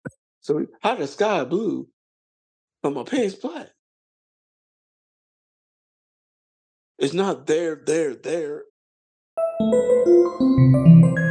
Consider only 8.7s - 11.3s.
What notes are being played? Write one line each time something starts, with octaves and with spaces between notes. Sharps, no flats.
E5
A3
B4
C5
F4
C6
C4
C3
D5
E3
C5
G#6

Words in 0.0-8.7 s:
So how the sky blue, but my pants black? It's not there, there, there.